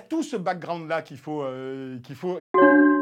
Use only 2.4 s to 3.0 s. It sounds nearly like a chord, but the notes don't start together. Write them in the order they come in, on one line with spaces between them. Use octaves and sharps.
F#4 C#5 D4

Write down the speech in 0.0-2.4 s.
tout ce background-là qu'il faut, euh, faut,